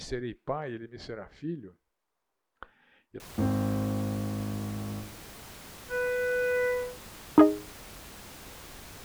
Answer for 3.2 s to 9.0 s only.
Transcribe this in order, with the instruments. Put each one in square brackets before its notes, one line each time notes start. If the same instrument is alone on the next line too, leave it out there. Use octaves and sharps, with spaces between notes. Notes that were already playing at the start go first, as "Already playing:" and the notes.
[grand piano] G#1 C4
[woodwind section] B4
[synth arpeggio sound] D#4 G#4 D#5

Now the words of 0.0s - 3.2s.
serei pai, ele me será filho? E